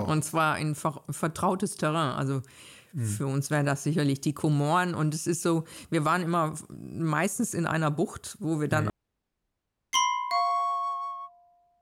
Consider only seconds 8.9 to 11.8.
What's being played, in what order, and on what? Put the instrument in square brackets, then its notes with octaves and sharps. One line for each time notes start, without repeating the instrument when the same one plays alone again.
[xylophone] B5 C6 C7
[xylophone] F5 [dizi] C#6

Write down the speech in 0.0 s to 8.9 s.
Und zwar in vertrautes Terrain. Also mhm. für uns wäre das sicherlich die Komoren. Und es ist so, wir waren immer meistens in einer Bucht, wo wir dann mhm.